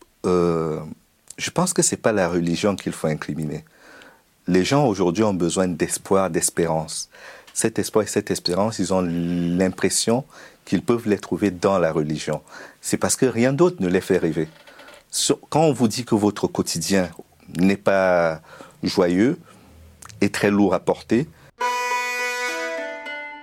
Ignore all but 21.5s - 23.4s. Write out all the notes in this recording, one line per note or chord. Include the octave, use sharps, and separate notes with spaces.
B3 B4
B4
B4
E4
D4
D4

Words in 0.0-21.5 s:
euh, je pense que c'est pas la religion qu'il faut incriminer. Les gens aujourd'hui ont besoin d'espoir, d'espérance. Cet espoir et cette espérance, ils ont l'impression qu'ils peuvent les trouver dans la religion. C'est parce que rien d'autre ne les fait rêver. Quand on vous dit que votre quotidien n'est pas joyeux et très lourd à porter,